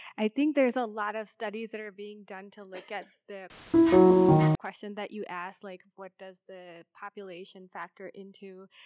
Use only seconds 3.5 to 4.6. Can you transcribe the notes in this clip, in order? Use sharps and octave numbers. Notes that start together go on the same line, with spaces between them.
E4
F#3
F#3
D#3